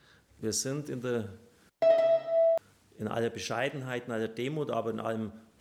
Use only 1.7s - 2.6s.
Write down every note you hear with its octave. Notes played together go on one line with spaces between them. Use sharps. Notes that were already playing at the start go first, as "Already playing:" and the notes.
E5
D#5
E5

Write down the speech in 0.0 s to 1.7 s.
Wir sind in, der,